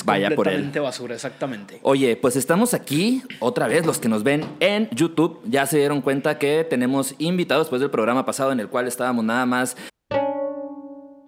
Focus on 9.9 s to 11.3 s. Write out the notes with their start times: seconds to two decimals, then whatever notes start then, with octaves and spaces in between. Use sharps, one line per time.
10.11 C#4 D4